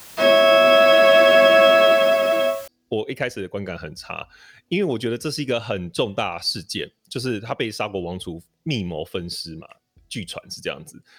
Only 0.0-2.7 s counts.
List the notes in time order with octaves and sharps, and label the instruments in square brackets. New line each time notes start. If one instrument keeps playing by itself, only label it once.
[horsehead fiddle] C#5 E5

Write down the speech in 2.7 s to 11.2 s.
我一开始的观感很差，因为我觉得这是一个很重大事件，就是他被沙国王储密谋分尸嘛，据传是这样子。